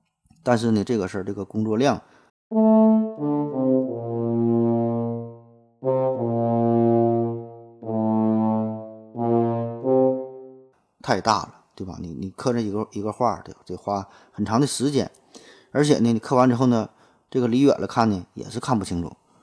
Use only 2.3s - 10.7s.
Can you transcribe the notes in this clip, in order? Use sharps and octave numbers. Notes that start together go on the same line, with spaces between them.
A3
D3
C3
A#2
C3
A#2
A2
A#2
C3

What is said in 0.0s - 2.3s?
但是呢，这个事儿这个工作量